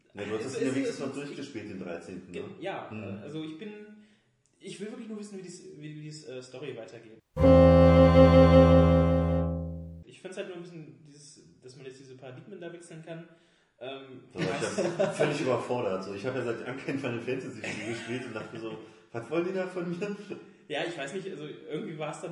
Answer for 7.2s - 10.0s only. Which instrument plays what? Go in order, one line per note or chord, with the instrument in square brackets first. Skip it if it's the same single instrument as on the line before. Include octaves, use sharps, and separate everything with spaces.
[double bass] E2 C4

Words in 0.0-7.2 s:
Ja, du hast es- es ja wenigstens mal durchgespielt, den 13. Ge- Ne? Ja, Mhm. äh, also ich bin, ich will wirklich nur wissen, wie die, wie die äh, Story weitergeht.